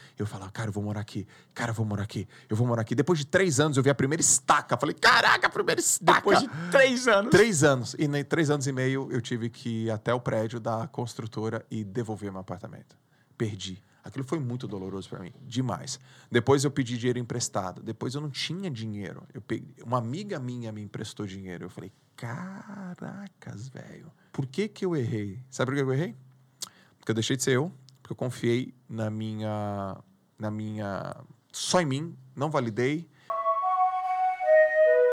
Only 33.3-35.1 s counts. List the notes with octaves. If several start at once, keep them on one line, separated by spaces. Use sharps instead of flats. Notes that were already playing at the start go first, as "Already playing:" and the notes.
Already playing: E5 C#6
F#5
F#5
D#5
B4